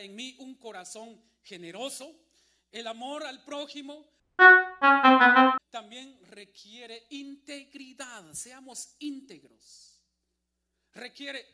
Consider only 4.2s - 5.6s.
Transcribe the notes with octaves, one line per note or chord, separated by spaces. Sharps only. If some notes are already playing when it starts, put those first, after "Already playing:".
F#4
C#4
C4
B3
C4